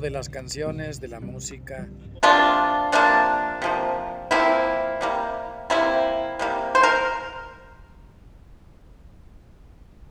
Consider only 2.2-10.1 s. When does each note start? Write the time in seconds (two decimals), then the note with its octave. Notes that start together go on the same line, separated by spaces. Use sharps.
2.23 C3 F3 A#3 D4 F4
2.92 C3 F3 A#3 D4
3.62 C3 F3 A#3
4.31 C3 F3 A#3 C4 E4
5.01 C3 G3 A#3
5.70 C3 G3 A#3 C4 E4
6.39 C3 G3 A#3
6.75 C5
6.83 A#4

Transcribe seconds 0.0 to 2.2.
de las canciones, de la música,